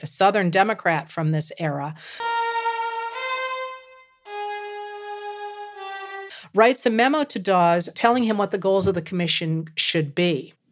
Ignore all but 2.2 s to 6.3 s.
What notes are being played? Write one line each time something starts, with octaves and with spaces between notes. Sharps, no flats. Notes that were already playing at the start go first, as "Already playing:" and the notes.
Already playing: A#4
C5
G#4
G#4
G4